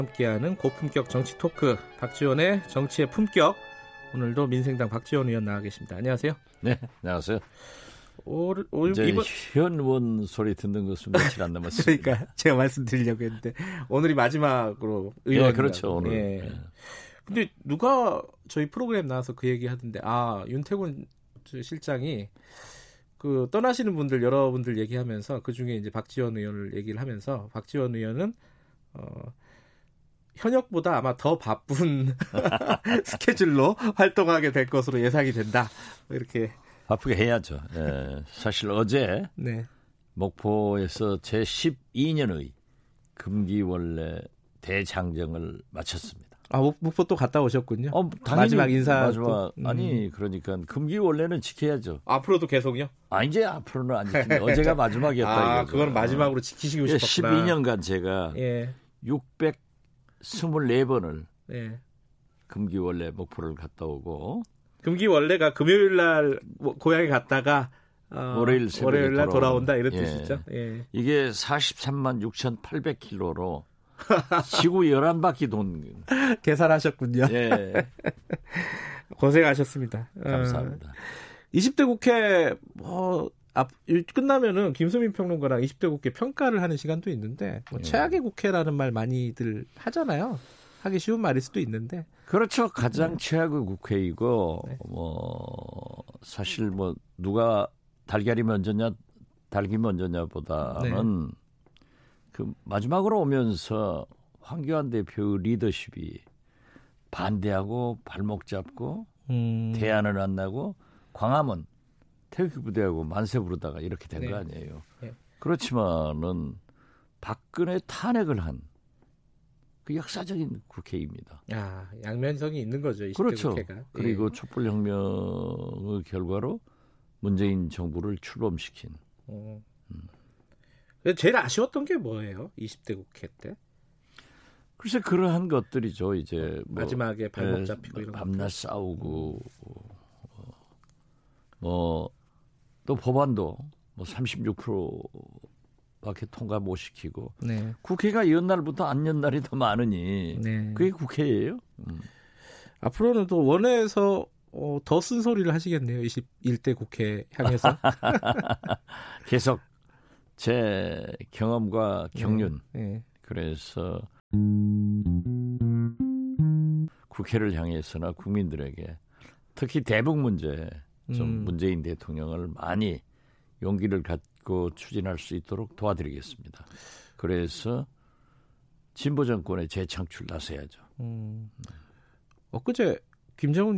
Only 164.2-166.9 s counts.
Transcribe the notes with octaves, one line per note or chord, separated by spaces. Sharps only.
G#2
F2
B2
A#2
C4
D#3